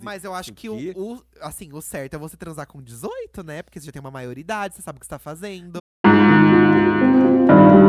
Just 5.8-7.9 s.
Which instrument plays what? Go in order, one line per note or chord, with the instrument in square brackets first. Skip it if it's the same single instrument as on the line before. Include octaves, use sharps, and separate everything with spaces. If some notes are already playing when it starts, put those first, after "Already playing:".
[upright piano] G#2 [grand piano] F4
[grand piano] D#3
F4
F4
C4
F4
[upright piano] G2 [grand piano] D#3
[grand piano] G3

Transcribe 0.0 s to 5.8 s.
Mas eu acho que o, o- Assim, o certo é você transar com 18, né? Porque você já tem uma maioridade, você sabe o que você tá fazendo.